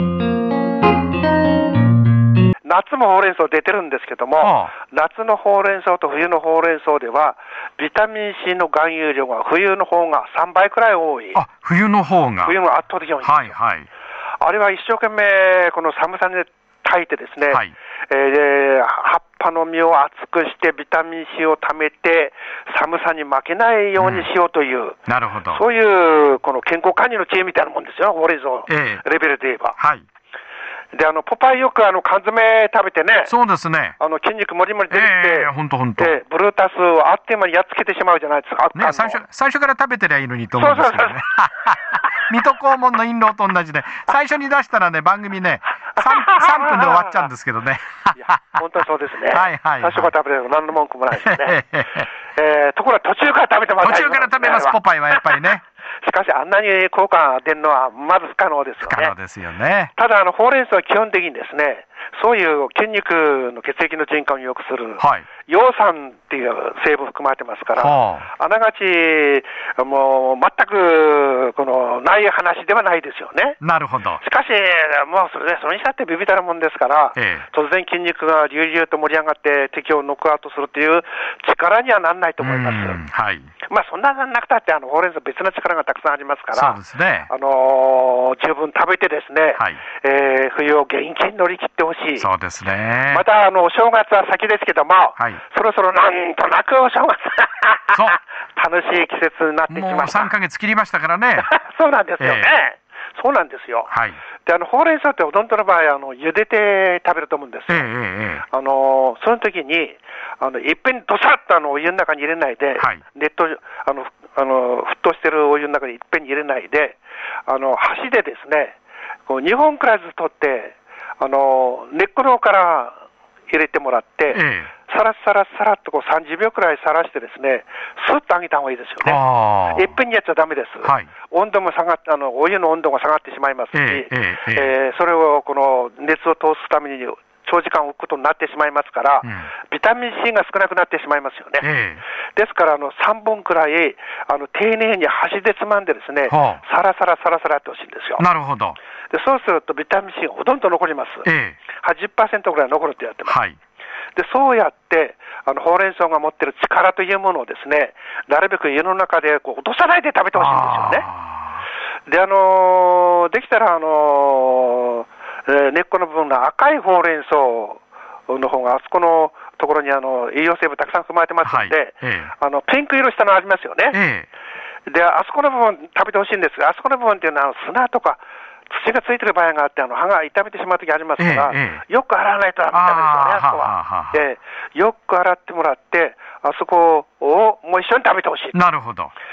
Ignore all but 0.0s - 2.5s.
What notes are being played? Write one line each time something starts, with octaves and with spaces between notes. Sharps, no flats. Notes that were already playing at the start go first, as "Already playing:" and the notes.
Already playing: F2 F3
A#3
C#4
F2 F4 G#4
F3
D#4
C#4
A#2
A#2
F#3